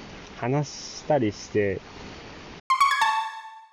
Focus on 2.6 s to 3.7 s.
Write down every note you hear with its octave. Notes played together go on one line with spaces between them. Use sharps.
C6
C#6
G#6
A5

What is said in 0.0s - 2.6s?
話したりして、